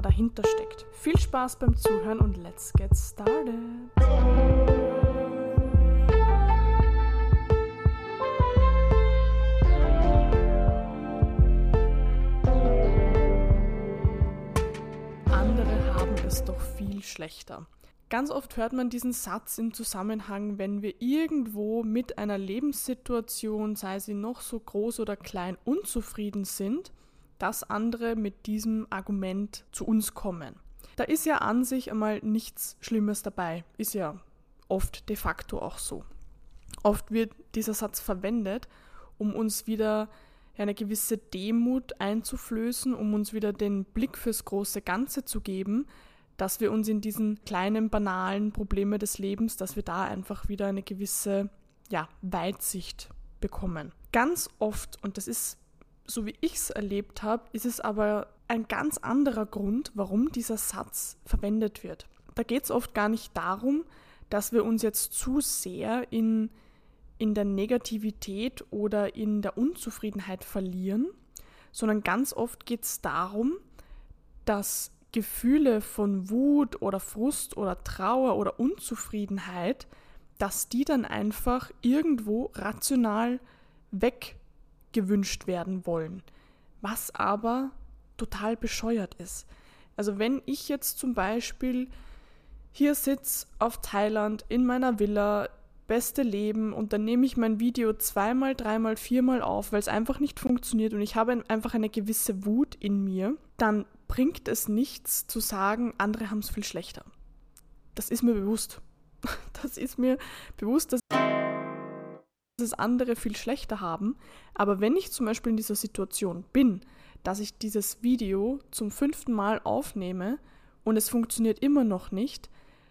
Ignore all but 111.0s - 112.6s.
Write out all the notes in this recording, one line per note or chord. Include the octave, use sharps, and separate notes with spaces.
D#3 F#3 G#3 C4 E4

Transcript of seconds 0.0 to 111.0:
dahinter steckt. Viel Spaß beim Zuhören und let's get started. Schlechter. Ganz oft hört man diesen Satz im Zusammenhang, wenn wir irgendwo mit einer Lebenssituation, sei sie noch so groß oder klein, unzufrieden sind, dass andere mit diesem Argument zu uns kommen. Da ist ja an sich einmal nichts Schlimmes dabei, ist ja oft de facto auch so. Oft wird dieser Satz verwendet, um uns wieder eine gewisse Demut einzuflößen, um uns wieder den Blick fürs große Ganze zu geben, dass wir uns in diesen kleinen, banalen Probleme des Lebens, dass wir da einfach wieder eine gewisse ja, Weitsicht bekommen. Ganz oft, und das ist so wie ich es erlebt habe, ist es aber ein ganz anderer Grund, warum dieser Satz verwendet wird. Da geht es oft gar nicht darum, dass wir uns jetzt zu sehr in, in der Negativität oder in der Unzufriedenheit verlieren, sondern ganz oft geht es darum, dass Gefühle von Wut oder Frust oder Trauer oder Unzufriedenheit, dass die dann einfach irgendwo rational weggewünscht werden wollen. Was aber total bescheuert ist. Also wenn ich jetzt zum Beispiel hier sitze auf Thailand in meiner Villa, beste Leben und dann nehme ich mein Video zweimal, dreimal, viermal auf, weil es einfach nicht funktioniert und ich habe einfach eine gewisse Wut in mir, dann bringt es nichts zu sagen, andere haben es viel schlechter. Das ist mir bewusst. Das ist mir bewusst, dass